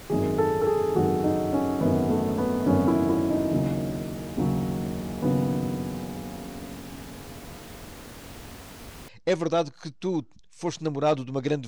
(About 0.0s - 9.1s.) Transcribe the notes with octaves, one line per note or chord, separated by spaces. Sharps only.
G#1 F#2 D#3 F#3 G#4
A4
A4
G#4
G#1 F#2 D#3 F#3 F#4
D#4
C#4
G#1 F#2 D#3 F#3 B3
A3
B3
G#1 F#2 D#3 F#3 C#4
E4
E4
D#4
D#2 C#3 F#3
D#2 C#3 F#3
D#2 C#3 F#3 B3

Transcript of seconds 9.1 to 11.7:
É verdade que tu foste namorado de uma grande